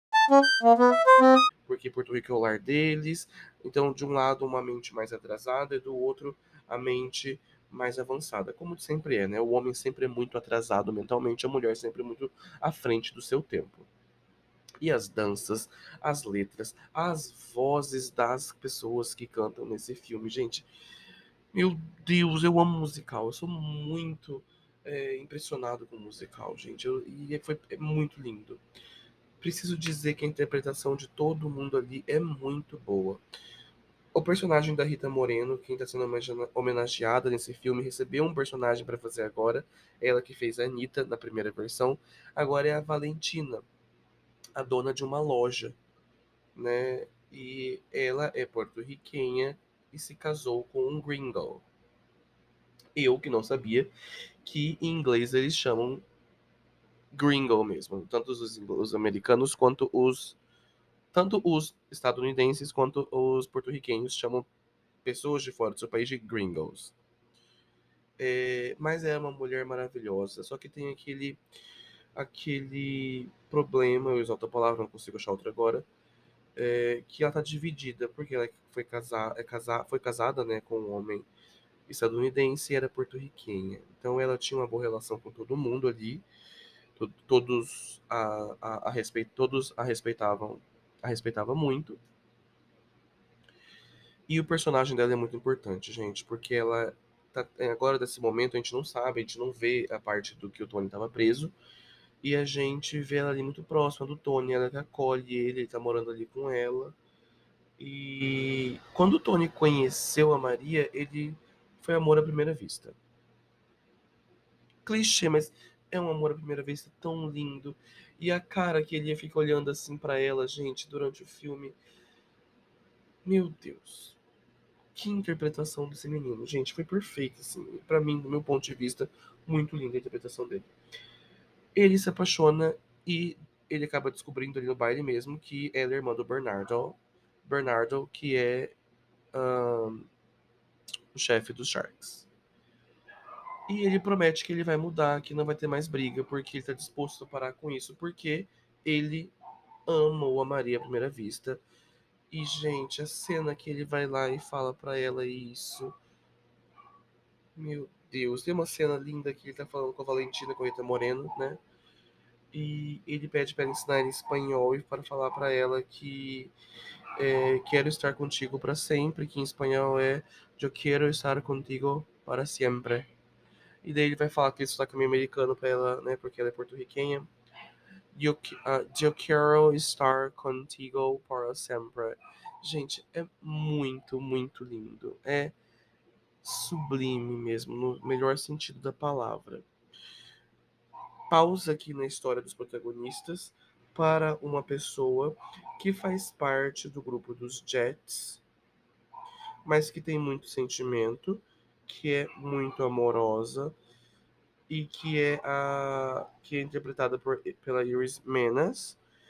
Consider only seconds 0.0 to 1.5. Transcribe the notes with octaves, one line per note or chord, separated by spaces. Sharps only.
A5
C#4
G6
A#3
B3
E5
C5
C4
D#6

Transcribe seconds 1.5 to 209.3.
porque Porto Rico é o lar deles. Então, de um lado, uma mente mais atrasada e do outro, a mente mais avançada, como sempre é, né? O homem sempre é muito atrasado mentalmente, a mulher sempre muito à frente do seu tempo. E as danças, as letras, as vozes das pessoas que cantam nesse filme, gente. Meu Deus, eu amo musical. Eu sou muito é, impressionado com o musical, gente. Eu, e foi é muito lindo. Preciso dizer que a interpretação de todo mundo ali é muito boa. O personagem da Rita Moreno, quem está sendo homenageada nesse filme, recebeu um personagem para fazer agora. Ela que fez a Anitta na primeira versão. Agora é a Valentina, a dona de uma loja, né? E ela é porto-riquenha e se casou com um gringo. Eu que não sabia que em inglês eles chamam gringo mesmo, tanto os, os americanos quanto os tanto os estadunidenses quanto os porto-riquenhos chamam pessoas de fora do seu país de gringos. É, mas é uma mulher maravilhosa, só que tem aquele aquele problema, eu exalto a palavra, não consigo achar outra agora, é, que ela tá dividida, porque ela foi, casar, é casar, foi casada né, com um homem estadunidense e era porto-riquenha. Então ela tinha uma boa relação com todo mundo ali. Todos a, a, a respeito, todos a respeitavam, a respeitava muito. E o personagem dela é muito importante, gente, porque ela tá, é, agora desse momento a gente não sabe, a gente não vê a parte do que o Tony estava preso. E a gente vê ela ali muito próxima do Tony, ela acolhe ele, ele tá morando ali com ela. E quando o Tony conheceu a Maria, ele foi amor à primeira vista. Clichê, mas é um amor à primeira vista tão lindo. E a cara que ele fica olhando assim para ela, gente, durante o filme. Meu Deus. Que interpretação desse menino. Gente, foi perfeito, assim. para mim, do meu ponto de vista, muito linda a interpretação dele. Ele se apaixona e ele acaba descobrindo ali no baile mesmo que ela é irmã do Bernardo. Bernardo, que é um, o chefe dos Sharks. E ele promete que ele vai mudar, que não vai ter mais briga, porque ele está disposto a parar com isso, porque ele amou a Maria à primeira vista. E, gente, a cena que ele vai lá e fala para ela isso. Meu Deus, tem uma cena linda que ele tá falando com a Valentina, com a Rita Moreno, né? E ele pede para ela ensinar em espanhol e para falar para ela que é, quero estar contigo para sempre, que em espanhol é eu quero estar contigo para sempre. E daí ele vai falar que ele sotaque meio americano para ela, né? Porque ela é porto-riquenha. Eu, uh, eu quero estar contigo para sempre. Gente, é muito, muito lindo. É sublime mesmo, no melhor sentido da palavra. Pausa aqui na história dos protagonistas para uma pessoa que faz parte do grupo dos Jets, mas que tem muito sentimento, que é muito amorosa e que é a que é interpretada por, pela Iris Menas